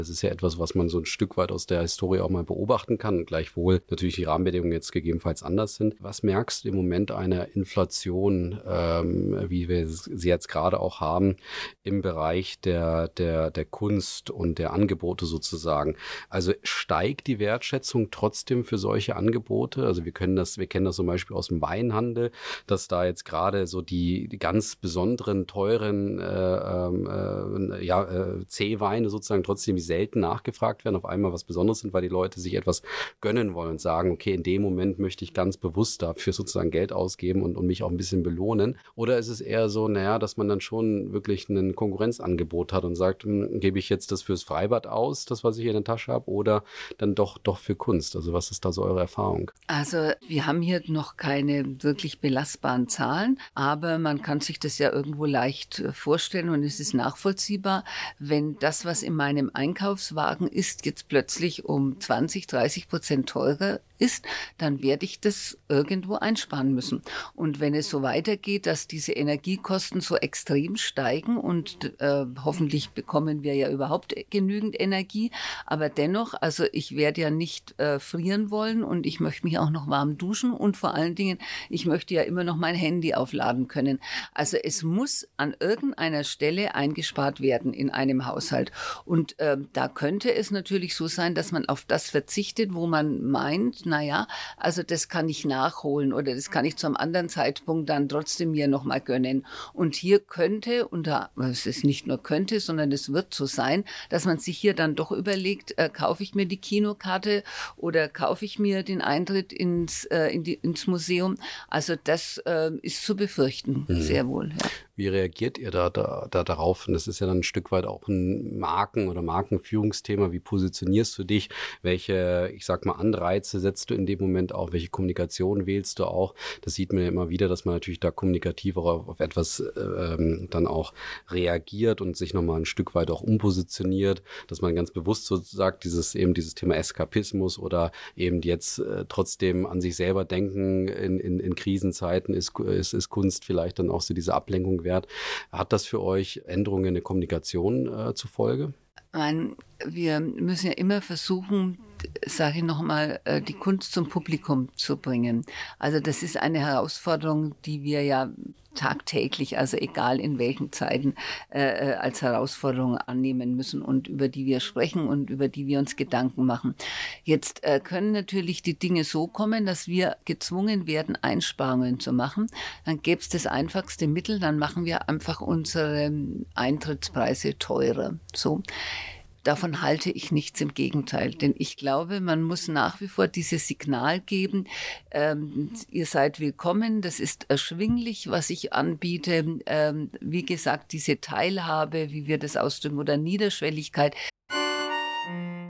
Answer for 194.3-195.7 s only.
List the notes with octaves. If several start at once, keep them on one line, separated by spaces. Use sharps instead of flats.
D4 F#4 C6 F#6
A#5
F3